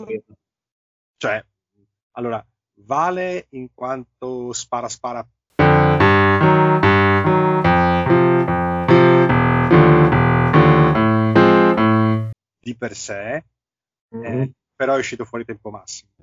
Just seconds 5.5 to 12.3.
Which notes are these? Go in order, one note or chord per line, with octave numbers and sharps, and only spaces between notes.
F2 D3
G2
D#3 F#3
G2
D#3 F#3
F2
C3 F3
F2
C3 F3
E1
D#2 D3 F3
E1
D#2 D3 F3
A2
F3 G#3 C4
A2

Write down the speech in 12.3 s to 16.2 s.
di per sé, mm-hmm. eh, però è uscito fuori tempo massimo.